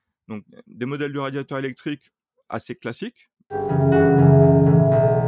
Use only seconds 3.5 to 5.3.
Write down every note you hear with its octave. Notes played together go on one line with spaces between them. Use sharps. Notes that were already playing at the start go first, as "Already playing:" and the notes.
Already playing: G1 G4
F#2 C#3 E3
G1 F#4
F#2 C#3 E3
B1
A2 E3
B1